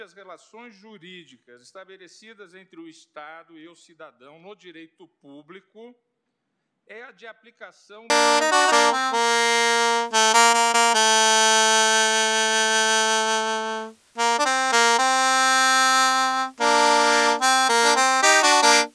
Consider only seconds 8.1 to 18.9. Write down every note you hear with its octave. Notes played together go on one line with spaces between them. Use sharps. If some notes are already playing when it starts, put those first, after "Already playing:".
Already playing: A#3 D4
D#4
D4 F#4
D#4
A#3 D4
C4
A#3
A3
A#3
A#3
A#3
A3
A#3
D4
C4
A#3
C4
A#3 D4
C4
A#3
D4
C4
D#4 G4
D4 F#4
A#3 D4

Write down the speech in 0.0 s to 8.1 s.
as relações jurídicas estabelecidas entre o Estado e o cidadão no direito público é a de aplicação